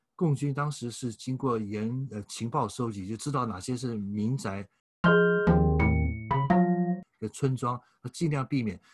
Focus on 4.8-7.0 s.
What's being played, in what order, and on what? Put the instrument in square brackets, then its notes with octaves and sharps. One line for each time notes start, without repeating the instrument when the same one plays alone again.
[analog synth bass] F3 [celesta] G#4 D#5 C6 [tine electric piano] F6 G6
[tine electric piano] D#2 C4 [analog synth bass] F3
[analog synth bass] A2 [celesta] C#7
[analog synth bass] C#3 [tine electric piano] B5
[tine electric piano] F3 [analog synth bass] F#3 [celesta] F5 A#6